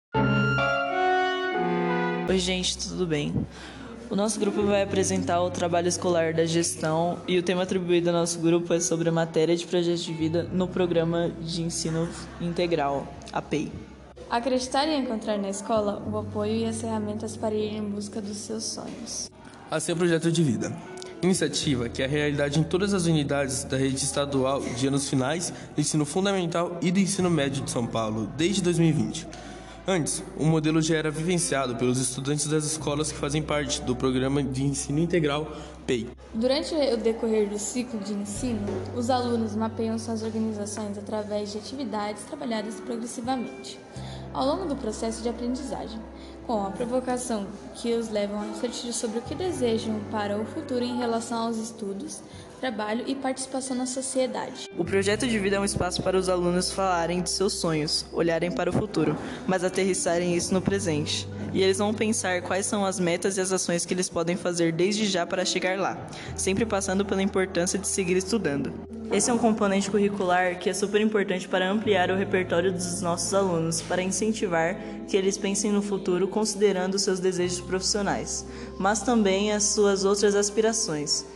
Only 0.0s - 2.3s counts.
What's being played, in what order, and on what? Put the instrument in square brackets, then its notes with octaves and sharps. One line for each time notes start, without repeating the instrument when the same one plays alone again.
[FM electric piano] C2 [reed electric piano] G#3 C#4 A4 [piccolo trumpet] F6
[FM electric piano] C#4 D6 [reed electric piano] E5 F5
[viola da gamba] F#4 [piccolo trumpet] F#5
[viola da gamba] F3 B3 [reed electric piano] G#4
[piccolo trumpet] B4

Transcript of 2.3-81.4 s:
Oi, gente, tudo bem? O nosso grupo vai apresentar o trabalho escolar da gestão e o tema atribuído ao nosso grupo é sobre a matéria de projeto de vida no programa de ensino integral, APEI. Acreditar e encontrar na escola o apoio e as ferramentas para ir em busca dos seus sonhos. É o projeto de vida. Iniciativa que é a realidade em todas as unidades da rede estadual de anos finais do ensino fundamental e do ensino médio de São Paulo desde 2020. Antes, o modelo já era vivenciado pelos estudantes das escolas que fazem parte do programa de ensino integral PEI. Durante o decorrer do ciclo de ensino, os alunos mapeiam suas organizações através de atividades trabalhadas progressivamente ao longo do processo de aprendizagem, com a provocação que os levam a refletir sobre o que desejam para o futuro em relação aos estudos, trabalho e participação na sociedade. O projeto de vida é um espaço para os alunos falarem de seus sonhos, olharem para o futuro, mas aterrissarem isso no presente. E eles vão pensar quais são as metas e as ações que eles podem fazer desde já para chegar lá, sempre passando pela importância de seguir estudando. Esse é um componente curricular que é super importante para ampliar o repertório dos nossos alunos, para incentivar que eles pensem no futuro considerando seus desejos profissionais, mas também as suas outras aspirações,